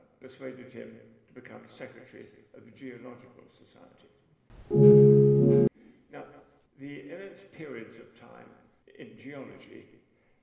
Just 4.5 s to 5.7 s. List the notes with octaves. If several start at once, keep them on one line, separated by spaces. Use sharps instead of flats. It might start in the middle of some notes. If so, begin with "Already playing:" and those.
C#3 G#3 C#4 F4 G#4
F3 A#3 C#4 F4 G#4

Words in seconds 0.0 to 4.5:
persuaded him to become secretary of the Geological Society.